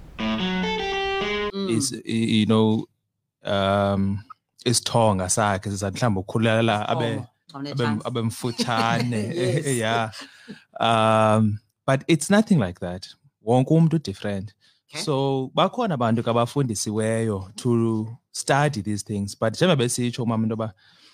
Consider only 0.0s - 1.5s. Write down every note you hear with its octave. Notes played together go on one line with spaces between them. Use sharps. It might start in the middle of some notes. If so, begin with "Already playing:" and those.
A2
F#3
A4
G4
G4
G#3